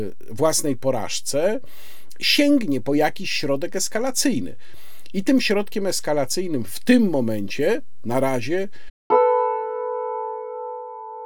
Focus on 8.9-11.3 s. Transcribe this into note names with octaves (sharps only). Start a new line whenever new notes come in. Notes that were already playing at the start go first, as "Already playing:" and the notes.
A4 B4 E6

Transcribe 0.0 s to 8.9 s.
e, własnej porażce, sięgnie po jakiś środek eskalacyjny. I tym środkiem eskalacyjnym w tym momencie, na razie,